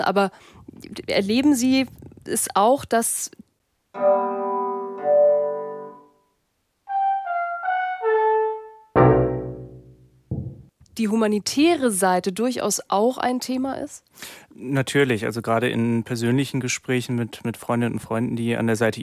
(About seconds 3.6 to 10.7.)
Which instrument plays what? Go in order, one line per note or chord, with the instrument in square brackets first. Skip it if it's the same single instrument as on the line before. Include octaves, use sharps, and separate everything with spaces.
[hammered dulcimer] G3 A#3 B3 G4
D3
[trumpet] G5
F5
F#5
A4
[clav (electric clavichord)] B1 C3 A3 E4 A#4 A#5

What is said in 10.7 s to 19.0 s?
die humanitäre Seite durchaus auch ein Thema ist? Natürlich, also gerade in persönlichen Gesprächen mit, mit Freundinnen und Freunden, die an der Seite